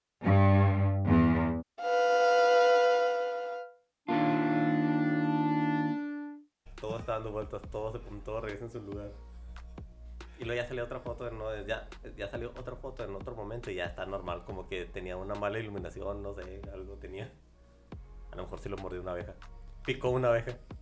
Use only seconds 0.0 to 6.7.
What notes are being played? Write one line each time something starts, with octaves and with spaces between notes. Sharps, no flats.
G2
E2
B4 F5
D#3 A#3 D4 F4